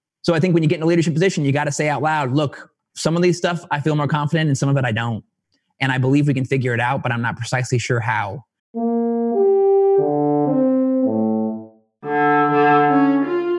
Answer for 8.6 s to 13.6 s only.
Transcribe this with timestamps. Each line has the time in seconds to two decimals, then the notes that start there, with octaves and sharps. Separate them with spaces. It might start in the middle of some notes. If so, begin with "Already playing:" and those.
8.76 A#3
9.35 G4
9.98 D3
10.47 C4
11.06 A2
12.05 D3
12.52 D3
12.88 C#4
13.25 F4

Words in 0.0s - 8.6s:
so I think when you get in a leadership position, you got to say out loud, "Look, some of these stuff I feel more confident and some of it I don't. And I believe we can figure it out, but I'm not precisely sure how.